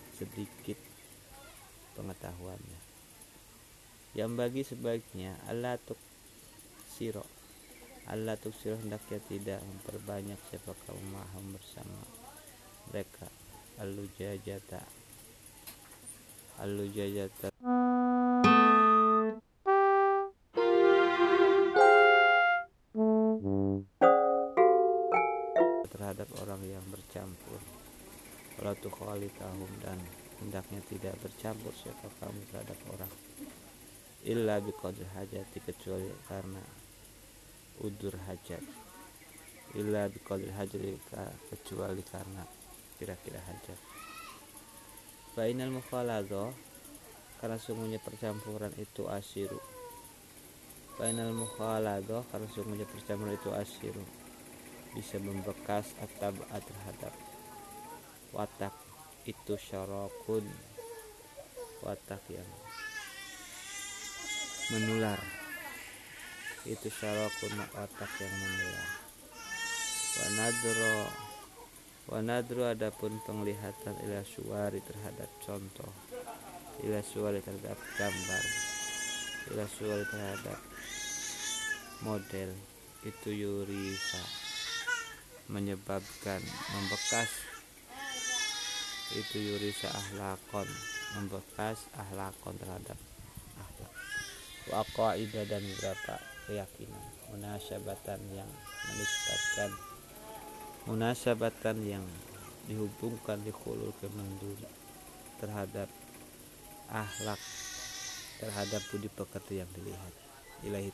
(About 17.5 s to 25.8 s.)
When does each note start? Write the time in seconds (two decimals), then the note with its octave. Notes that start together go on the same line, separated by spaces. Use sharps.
17.63 B3
18.44 A3 D#6
19.68 G4
20.57 F4 G4 A#4
21.76 G#4 C5 F5 G5
22.96 A3
23.42 G2
24.01 C#4 G#4 C5 D5 F#5 D#6
24.57 F#4 G4 A4 F5
25.12 A#4 G5 G#5
25.56 F4 B4 E5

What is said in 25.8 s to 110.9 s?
terhadap orang yang bercampur. Kalau tahum dan hendaknya tidak bercampur siapa kamu terhadap orang. Illa biqadri hajati kecuali karena udur hajat. Illa biqadri hajati kecuali karena kira-kira hajat. Bainal mukhaladho karena sungguhnya percampuran itu asiru Bainal mukhaladho karena sungguhnya percampuran itu asiru bisa membekas atau terhadap watak itu syarokun watak yang menular. Itu syarokun otak yang menular. Wanadro wanadro adapun penglihatan ila suari terhadap contoh ila suari terhadap gambar ila suari terhadap model itu yurisa menyebabkan membekas. Itu yurisa ahlakon membekas ahlakon terhadap ahlak waqaidah dan beberapa keyakinan. Munasabatan yang menisbatkan. Munasabatan yang dihubungkan di khulul kemanduri terhadap ahlak terhadap budi pekerti yang dilihat ilahi